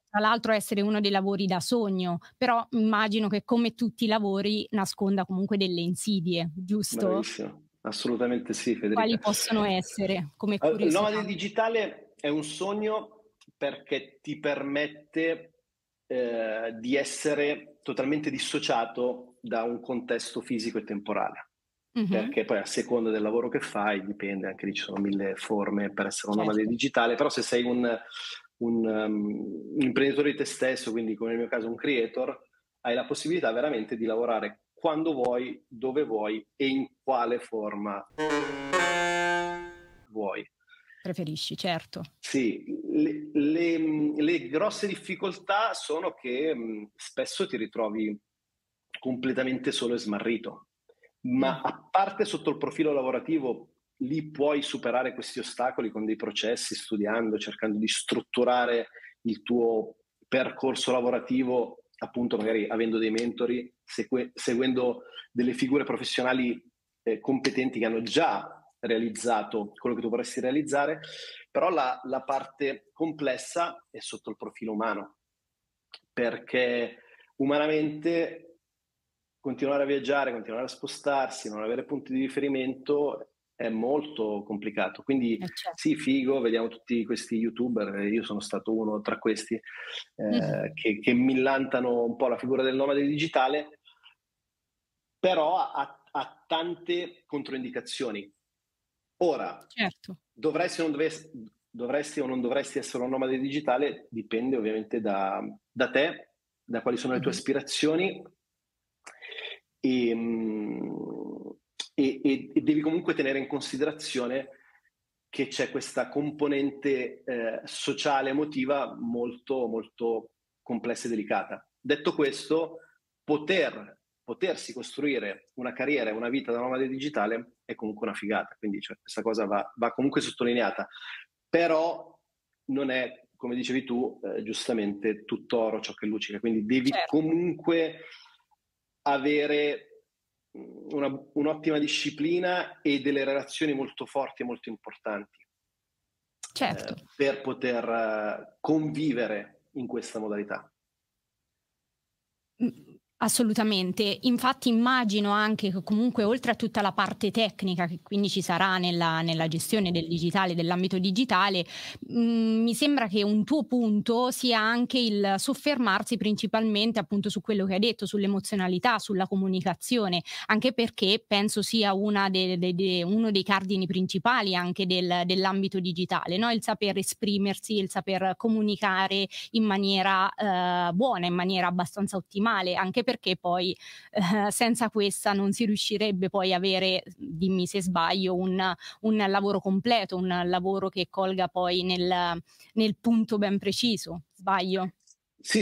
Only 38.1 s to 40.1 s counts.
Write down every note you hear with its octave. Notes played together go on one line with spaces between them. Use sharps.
D#3
D3
C#3
F#3
F3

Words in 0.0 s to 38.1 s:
tra l'altro essere uno dei lavori da sogno, però immagino che come tutti i lavori nasconda comunque delle insidie, giusto? Bravissimo. Assolutamente sì, Federica. Quali possono essere come curiosità? Il nomade digitale è un sogno perché ti permette eh, di essere totalmente dissociato da un contesto fisico e temporale. Mm-hmm. Perché poi a seconda del lavoro che fai, dipende, anche lì ci sono mille forme per essere un certo. nomade digitale, però se sei un, un, um, un imprenditore di te stesso, quindi come nel mio caso un creator, hai la possibilità veramente di lavorare quando vuoi, dove vuoi e in quale forma